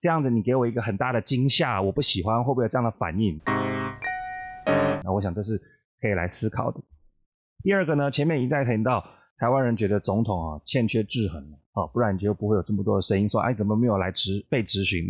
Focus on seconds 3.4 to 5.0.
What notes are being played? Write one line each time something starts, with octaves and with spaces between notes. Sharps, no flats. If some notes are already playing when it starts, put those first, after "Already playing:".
G#2 C3 C#6 A#6
F#5 A#6 D7
G#1 D3 G3 C#4 C#5 D#5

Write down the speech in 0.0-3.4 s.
这样子你给我一个很大的惊吓，我不喜欢，会不会有这样的反应？